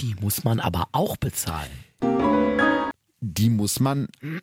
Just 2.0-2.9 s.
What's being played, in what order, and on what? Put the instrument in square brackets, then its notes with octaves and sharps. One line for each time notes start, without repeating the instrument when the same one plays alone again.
[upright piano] C3 A#3 G4
D2 C#5 B5
[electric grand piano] B4
[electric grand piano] C#4 D#4 [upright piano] D#6 G#6